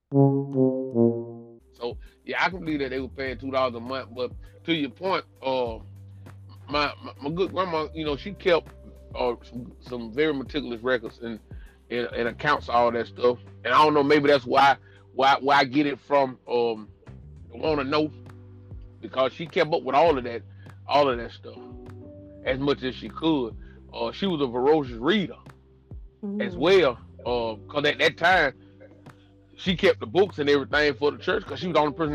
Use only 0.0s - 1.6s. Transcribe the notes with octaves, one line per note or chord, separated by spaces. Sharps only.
C#3
C3
A#2